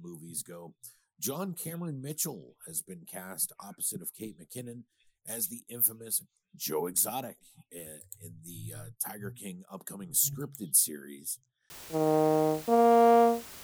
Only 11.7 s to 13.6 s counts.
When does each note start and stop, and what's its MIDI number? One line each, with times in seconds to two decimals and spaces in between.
11.93 12.55 51
12.69 13.35 58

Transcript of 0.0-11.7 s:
movies go. John Cameron Mitchell has been cast opposite of Kate McKinnon as the infamous Joe Exotic in, the uh, Tiger King upcoming scripted series.